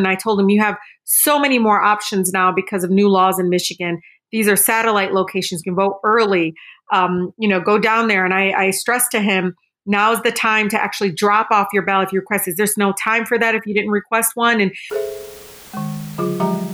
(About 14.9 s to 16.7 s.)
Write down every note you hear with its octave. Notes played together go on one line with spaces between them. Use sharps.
G#4 A4 C5 E5
D#3 G#3
D3 F#3 F4 G#4 D6
F3 F#3 G#3 G4 E5 A#5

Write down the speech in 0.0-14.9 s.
And I told him, you have so many more options now because of new laws in Michigan. These are satellite locations. You can vote early. Um, you know, go down there. And I, I stressed to him, now's the time to actually drop off your ballot if you request it. There's no time for that if you didn't request one. And